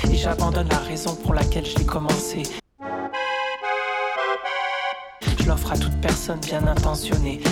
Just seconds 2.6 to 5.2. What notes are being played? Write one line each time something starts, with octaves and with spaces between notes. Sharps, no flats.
F#2 A2 C#4
C5 G#5 B5
G#4 C5 F#5 G#5
G4 B4 C5 E5 C6
C#5 F#5 G5 B5 C6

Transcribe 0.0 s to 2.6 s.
Et j'abandonne la raison pour laquelle je l'ai commencé.